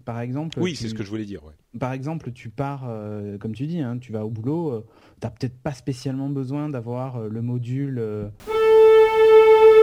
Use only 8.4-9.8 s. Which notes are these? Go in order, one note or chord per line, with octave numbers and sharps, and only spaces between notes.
A4